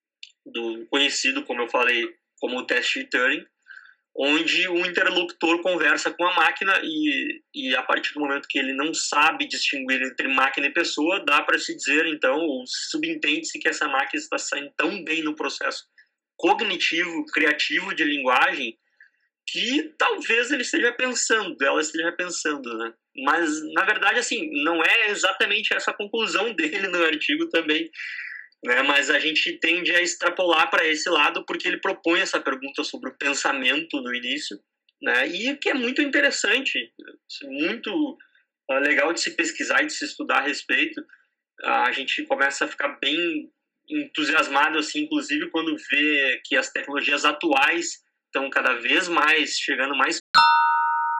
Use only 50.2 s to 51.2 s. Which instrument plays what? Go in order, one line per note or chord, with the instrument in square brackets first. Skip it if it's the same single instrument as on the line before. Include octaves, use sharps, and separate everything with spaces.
[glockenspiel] A#5 D#6 E6 F#6